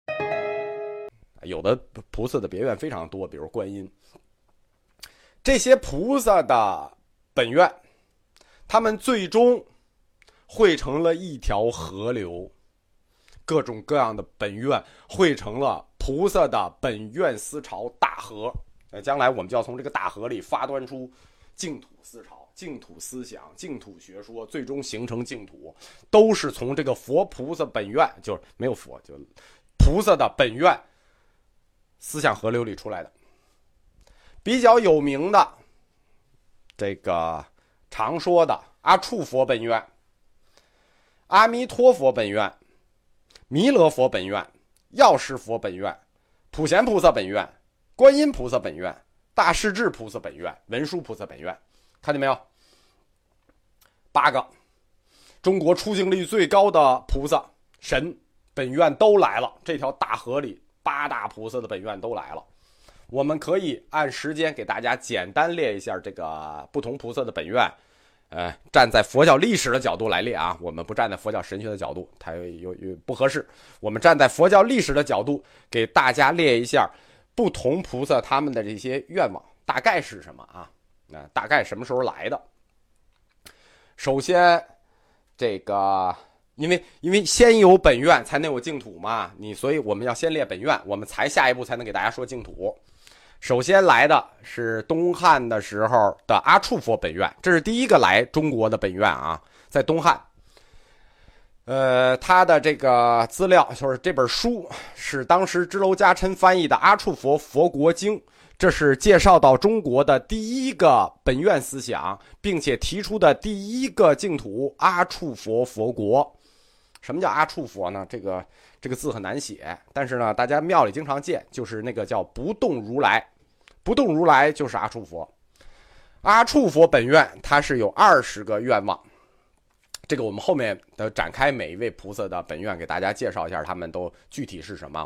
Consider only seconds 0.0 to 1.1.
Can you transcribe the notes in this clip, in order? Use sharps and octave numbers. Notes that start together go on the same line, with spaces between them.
D#5
G#4
E5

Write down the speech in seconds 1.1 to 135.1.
有的菩萨的别院非常多，比如观音。这些菩萨的本愿，他们最终汇成了一条河流，各种各样的本愿汇成了菩萨的本愿思潮大河。呃，将来我们就要从这个大河里发端出净土思潮、净土思想、净土学说，最终形成净土，都是从这个佛菩萨本愿，就是没有佛，就菩萨的本愿思想河流里出来的。比较有名的，这个常说的阿处佛本愿、阿弥陀佛本愿、弥勒佛本愿、药师佛本愿、普贤菩萨本愿、观音菩萨本愿、大势至菩萨本愿、文殊菩萨本愿，看见没有？八个，中国出镜率最高的菩萨神本愿都来了，这条大河里八大菩萨的本愿都来了。我们可以按时间给大家简单列一下这个不同菩萨的本愿，呃，站在佛教历史的角度来列啊，我们不站在佛教神学的角度，它有有不合适。我们站在佛教历史的角度给大家列一下不同菩萨他们的这些愿望大概是什么啊？那大概什么时候来的？首先，这个因为因为先有本愿才能有净土嘛，你所以我们要先列本愿，我们才下一步才能给大家说净土。首先来的是东汉的时候的阿处佛本愿，这是第一个来中国的本愿啊，在东汉。呃，他的这个资料就是这本书是当时支娄迦琛翻译的《阿处佛佛国经》，这是介绍到中国的第一个本愿思想，并且提出的第一个净土——阿处佛佛国。什么叫阿处佛呢？这个这个字很难写，但是呢，大家庙里经常见，就是那个叫不动如来，不动如来就是阿处佛。阿处佛本愿它是有二十个愿望，这个我们后面的展开每一位菩萨的本愿给大家介绍一下，他们都具体是什么。